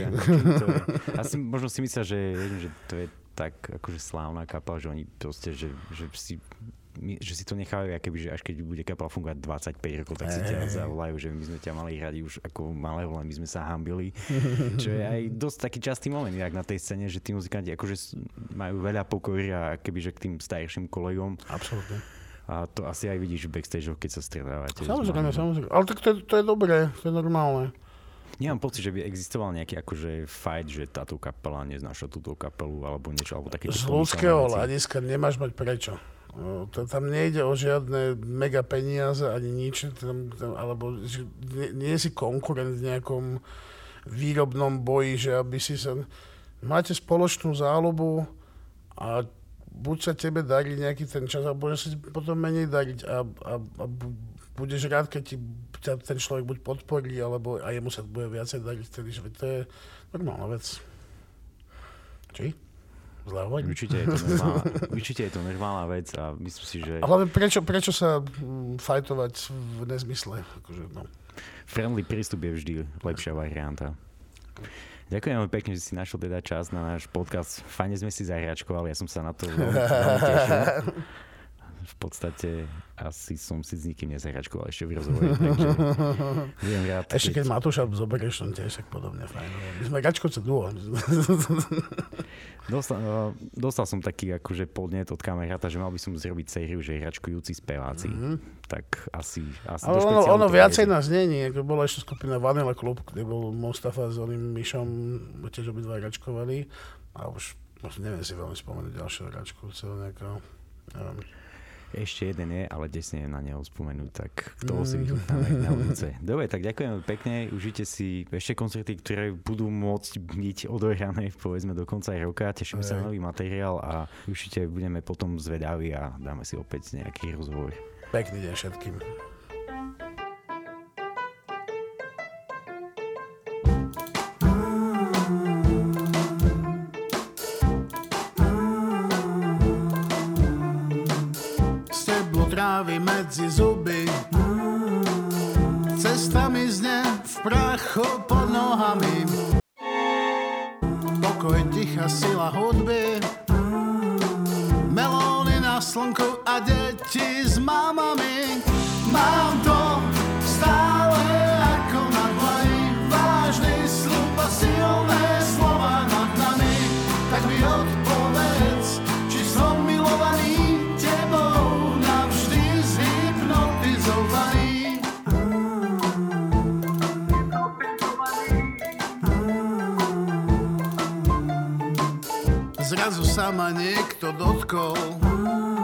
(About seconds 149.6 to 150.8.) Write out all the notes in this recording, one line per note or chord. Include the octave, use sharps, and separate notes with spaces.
A#3 C4 G#4 A5 A#5 C#6